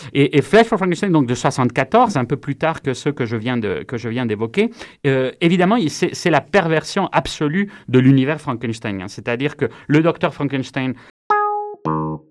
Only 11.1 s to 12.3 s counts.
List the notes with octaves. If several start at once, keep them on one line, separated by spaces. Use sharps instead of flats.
G#4
D#2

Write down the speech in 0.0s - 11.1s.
Et, et for Frankenstein, donc de 74, un peu plus tard que ceux que je viens de que je viens d'évoquer. euh, évidemment, c'est la perversion absolue de l'univers frankensteinien. C'est-à-dire que le docteur Frankenstein